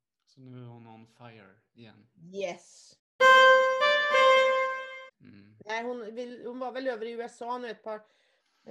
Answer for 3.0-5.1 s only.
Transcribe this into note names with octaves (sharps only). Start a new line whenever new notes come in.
C5
D5
C5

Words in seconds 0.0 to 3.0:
Så nu är hon on fire igen. yes.